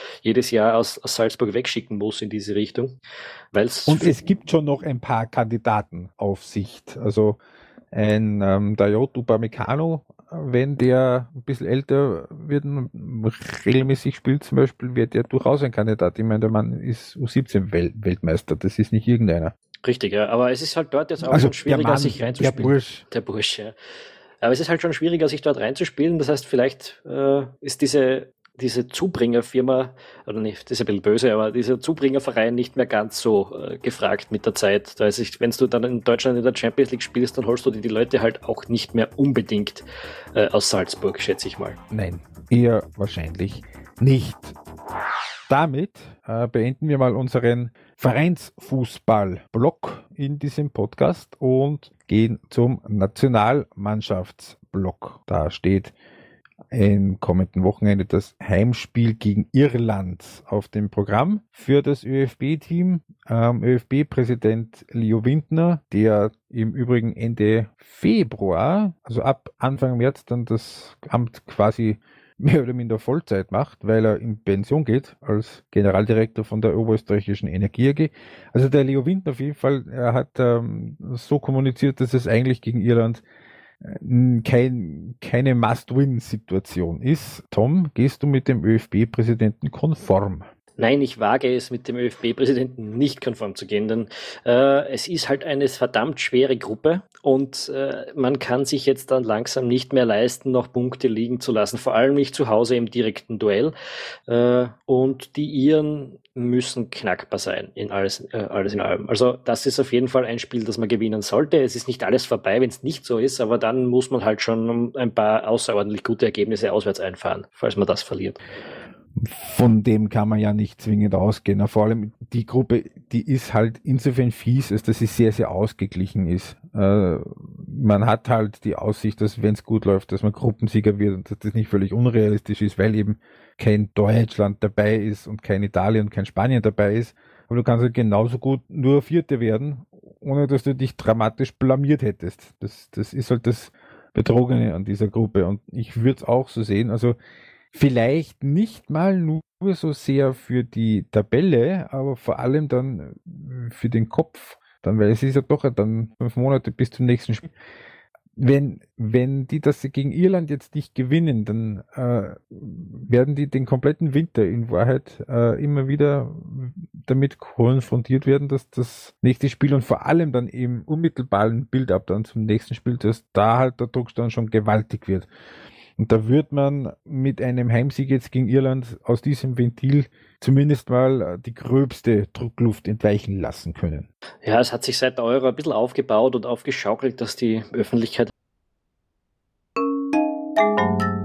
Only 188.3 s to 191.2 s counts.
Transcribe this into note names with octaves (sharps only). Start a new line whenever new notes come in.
C#4 A#4
D#4 D#5 F5
G#3 G#4 E5 G#5 D6 A#6
G2 F#3 A3 C5
E6 A6 A#6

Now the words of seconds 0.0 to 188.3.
jedes Jahr aus, aus Salzburg wegschicken muss in diese Richtung. Weil's Und es gibt schon noch ein paar Kandidaten auf Sicht. Also ein ähm, Dayot Upamecano wenn der ein bisschen älter wird und regelmäßig spielt zum Beispiel, wird er durchaus ein Kandidat. Ich meine, der Mann ist U17-Weltmeister, das ist nicht irgendeiner. Richtig, ja. aber es ist halt dort jetzt auch also schon schwieriger, Mann, sich reinzuspielen. Der Bursch. Der Bursch, ja. Aber es ist halt schon schwieriger, sich dort reinzuspielen. Das heißt, vielleicht äh, ist diese diese Zubringerfirma, oder nicht, das ist ein bisschen böse, aber dieser Zubringerverein nicht mehr ganz so äh, gefragt mit der Zeit. Da ist, wenn du dann in Deutschland in der Champions League spielst, dann holst du dir die Leute halt auch nicht mehr unbedingt äh, aus Salzburg, schätze ich mal. Nein, eher wahrscheinlich nicht. Damit äh, beenden wir mal unseren Vereinsfußball-Block in diesem Podcast und gehen zum Nationalmannschaftsblock. Da steht im kommenden Wochenende das Heimspiel gegen Irland auf dem Programm für das ÖFB-Team. Ähm, ÖFB-Präsident Leo Windner, der im Übrigen Ende Februar, also ab Anfang März, dann das Amt quasi mehr oder minder Vollzeit macht, weil er in Pension geht als Generaldirektor von der Oberösterreichischen Energie AG. Also der Leo Wind auf jeden Fall, er hat ähm, so kommuniziert, dass es eigentlich gegen Irland kein, keine Must-Win-Situation ist. Tom, gehst du mit dem ÖFB-Präsidenten konform? Nein, ich wage es mit dem ÖFB-Präsidenten nicht konform zu gehen, denn äh, es ist halt eine verdammt schwere Gruppe und äh, man kann sich jetzt dann langsam nicht mehr leisten, noch Punkte liegen zu lassen, vor allem nicht zu Hause im direkten Duell. Äh, und die Iren müssen knackbar sein in alles, äh, alles in allem. Also das ist auf jeden Fall ein Spiel, das man gewinnen sollte. Es ist nicht alles vorbei, wenn es nicht so ist, aber dann muss man halt schon ein paar außerordentlich gute Ergebnisse auswärts einfahren, falls man das verliert von dem kann man ja nicht zwingend ausgehen. Vor allem die Gruppe, die ist halt insofern fies, als dass sie sehr, sehr ausgeglichen ist. Äh, man hat halt die Aussicht, dass wenn es gut läuft, dass man Gruppensieger wird und dass das nicht völlig unrealistisch ist, weil eben kein Deutschland dabei ist und kein Italien und kein Spanien dabei ist. Aber du kannst halt genauso gut nur Vierte werden, ohne dass du dich dramatisch blamiert hättest. Das, das ist halt das Betrogene an dieser Gruppe. Und ich würde es auch so sehen. Also Vielleicht nicht mal nur so sehr für die Tabelle, aber vor allem dann äh, für den Kopf. Dann, weil es ist ja doch dann fünf Monate bis zum nächsten Spiel. Wenn, wenn die das gegen Irland jetzt nicht gewinnen, dann äh, werden die den kompletten Winter in Wahrheit äh, immer wieder damit konfrontiert werden, dass das nächste Spiel und vor allem dann im unmittelbaren Build-up dann zum nächsten Spiel, dass da halt der Druck dann schon gewaltig wird. Und da wird man mit einem Heimsieg jetzt gegen Irland aus diesem Ventil zumindest mal äh, die gröbste Druckluft entweichen lassen können. Ja, es hat sich seit der Euro ein bisschen aufgebaut und aufgeschaukelt, dass die Öffentlichkeit